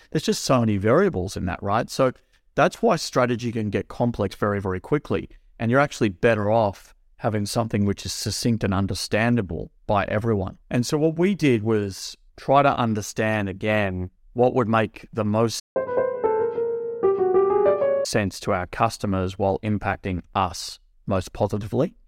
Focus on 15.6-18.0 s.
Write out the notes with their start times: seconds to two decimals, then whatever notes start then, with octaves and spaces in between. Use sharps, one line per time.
15.76 C5
15.87 B4
15.97 C5
16.24 A4
16.39 A#4
16.55 A#4
17.03 G4
17.18 F#4
17.34 G4
17.50 G#4
17.66 D5
17.81 C#5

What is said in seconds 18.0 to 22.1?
sense to our customers while impacting us most positively.